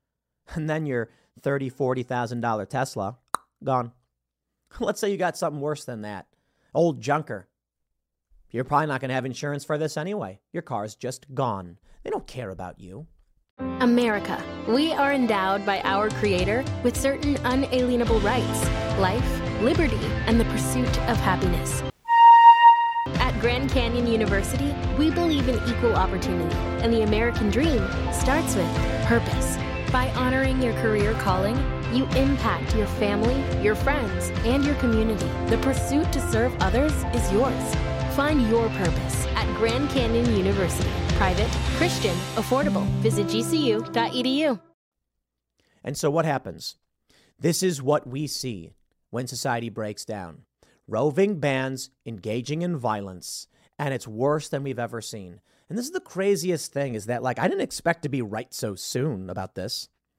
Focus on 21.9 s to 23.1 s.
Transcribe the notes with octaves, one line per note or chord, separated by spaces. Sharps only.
A#5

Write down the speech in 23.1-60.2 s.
At Grand Canyon University, we believe in equal opportunity, and the American dream starts with purpose. By honoring your career calling, you impact your family, your friends, and your community. The pursuit to serve others is yours. Find your purpose at Grand Canyon University. Private, Christian, affordable. Visit gcu.edu. And so what happens? This is what we see when society breaks down. Roving bands engaging in violence, and it's worse than we've ever seen. And this is the craziest thing is that like I didn't expect to be right so soon about this.